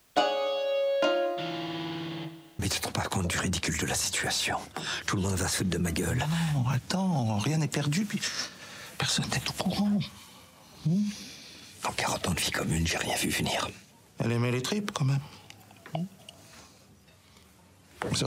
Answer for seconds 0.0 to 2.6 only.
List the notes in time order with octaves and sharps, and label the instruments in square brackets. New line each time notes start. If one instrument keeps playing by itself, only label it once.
[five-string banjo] G#4 D5 F#5 [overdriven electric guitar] C#5
[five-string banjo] D#4 F4
[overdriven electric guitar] D3 E3